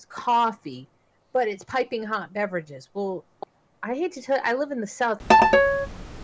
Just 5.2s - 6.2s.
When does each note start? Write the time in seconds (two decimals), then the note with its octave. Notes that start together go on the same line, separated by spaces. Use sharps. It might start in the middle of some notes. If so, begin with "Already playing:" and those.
5.30 A5
5.42 A5
5.53 C#5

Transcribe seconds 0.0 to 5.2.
coffee, but it's piping hot beverages. Well, I hate to tell you, I live in the South.